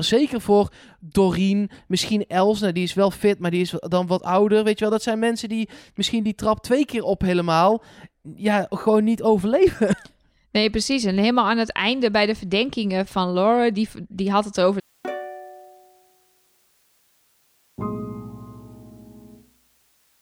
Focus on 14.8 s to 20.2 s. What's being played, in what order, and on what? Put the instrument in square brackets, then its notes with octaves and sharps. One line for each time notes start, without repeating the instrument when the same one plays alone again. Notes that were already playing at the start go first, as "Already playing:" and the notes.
[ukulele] F#4 D5
[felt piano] B1 A2 G#3 C6 D#6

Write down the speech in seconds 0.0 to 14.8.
Zeker voor Doreen, misschien Els. Nou, die is wel fit, maar die is dan wat ouder. Weet je wel, dat zijn mensen die misschien die trap twee keer op helemaal... Ja, gewoon niet overleven. Nee, precies. En helemaal aan het einde bij de verdenkingen van Laura, die, die had het over